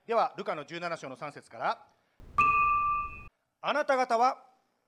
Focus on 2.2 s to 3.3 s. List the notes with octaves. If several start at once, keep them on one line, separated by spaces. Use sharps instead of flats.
D6 D#7 E7